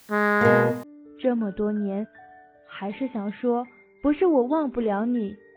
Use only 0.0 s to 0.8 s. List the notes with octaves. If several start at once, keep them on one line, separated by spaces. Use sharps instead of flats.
G#3
B2 A#3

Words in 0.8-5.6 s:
这么多年，还是想说，不是我忘不了你，